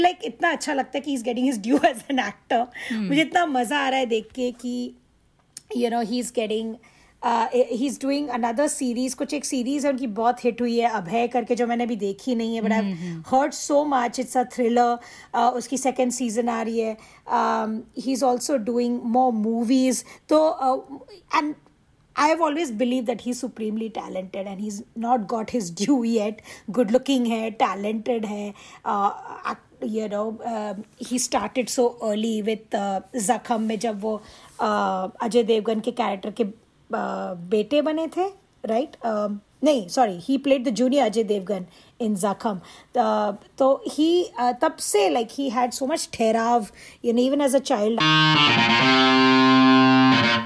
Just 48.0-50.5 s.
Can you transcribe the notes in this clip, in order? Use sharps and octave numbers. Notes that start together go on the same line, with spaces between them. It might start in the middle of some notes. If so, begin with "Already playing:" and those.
Already playing: D#3
D3
A#2
A#2
A#2
C3
A#2
A#2